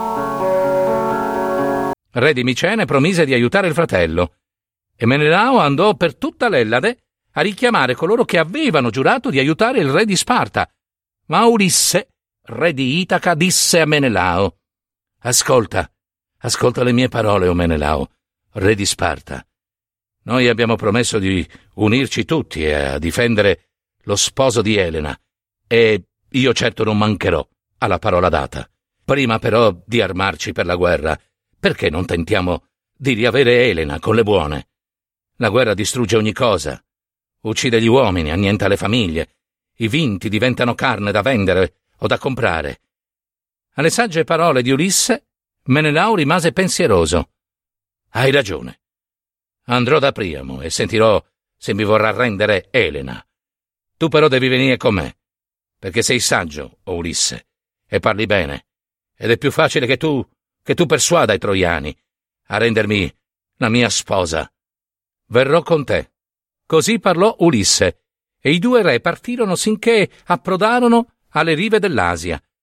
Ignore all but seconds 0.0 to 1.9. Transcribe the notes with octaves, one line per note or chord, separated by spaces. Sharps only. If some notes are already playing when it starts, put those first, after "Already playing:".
Already playing: F#3 A3
C#3
F#3
C#3
A3
C#3
F#3
C#3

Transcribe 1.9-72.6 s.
re di Micene, promise di aiutare il fratello. E Menelao andò per tutta l'Ellade a richiamare coloro che avevano giurato di aiutare il re di Sparta. Ma Ulisse, re di Itaca, disse a Menelao: Ascolta, ascolta le mie parole, o Menelao, re di Sparta. Noi abbiamo promesso di unirci tutti a difendere lo sposo di Elena, e io certo non mancherò alla parola data. Prima però di armarci per la guerra, perché non tentiamo di riavere Elena con le buone? La guerra distrugge ogni cosa, uccide gli uomini, annienta le famiglie, i vinti diventano carne da vendere o da comprare. Alle sagge parole di Ulisse, Menelao rimase pensieroso. Hai ragione. Andrò da Priamo e sentirò se mi vorrà rendere Elena. Tu però devi venire con me perché sei saggio, o Ulisse, e parli bene, ed è più facile che tu, che tu persuada i troiani a rendermi la mia sposa. Verrò con te. Così parlò Ulisse, e i due re partirono sinché approdarono alle rive dell'Asia,